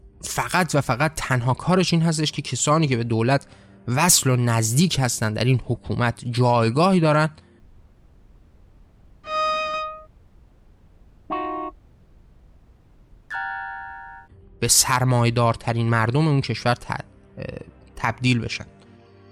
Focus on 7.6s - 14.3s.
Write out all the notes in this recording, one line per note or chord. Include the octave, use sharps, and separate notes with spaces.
D#5 D#6
D#4 F4 F#4
G5 A#5 F6 F#6 G#6 A6